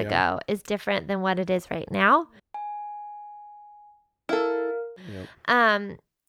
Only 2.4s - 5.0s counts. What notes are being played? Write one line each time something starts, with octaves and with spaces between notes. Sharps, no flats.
G#5
E4 A4 A#4 F5 F6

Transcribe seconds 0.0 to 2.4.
ago is different than what it is right now.